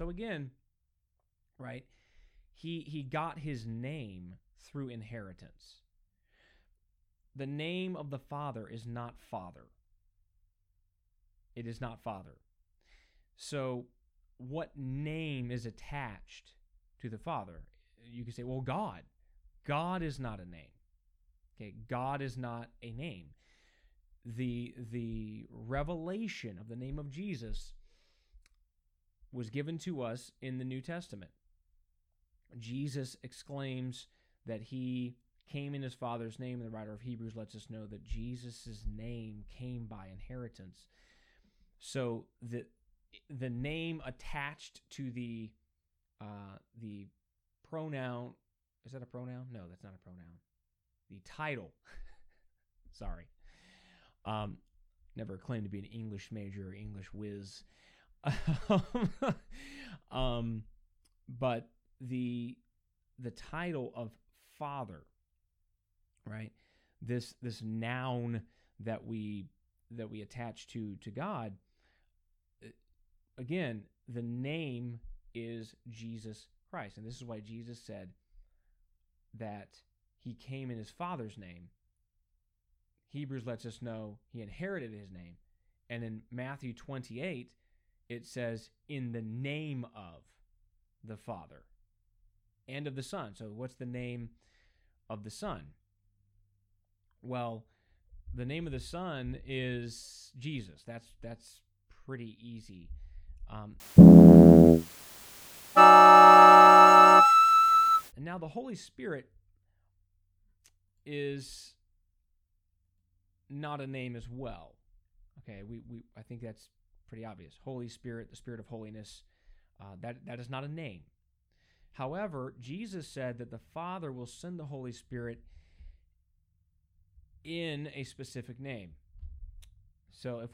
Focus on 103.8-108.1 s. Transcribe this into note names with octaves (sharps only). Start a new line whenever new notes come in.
E2 F3 G#3 C#4
F#3 D#4 D5 G#5 E6